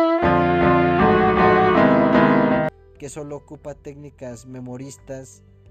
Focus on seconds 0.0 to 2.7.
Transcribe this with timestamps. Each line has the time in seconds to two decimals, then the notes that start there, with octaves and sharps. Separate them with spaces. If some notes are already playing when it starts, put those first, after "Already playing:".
Already playing: E4
0.22 F2 D3 F3 F4
0.61 F2 D3 F3
0.98 A1 G#2 F3 A3 F#4
1.36 A1 G#2 F3 A3 F#4
1.75 C3 D#3 G#3 B3 E4
2.13 C3 D#3 G#3 B3
2.51 D#3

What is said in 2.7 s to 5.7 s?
que solo ocupa técnicas memoristas,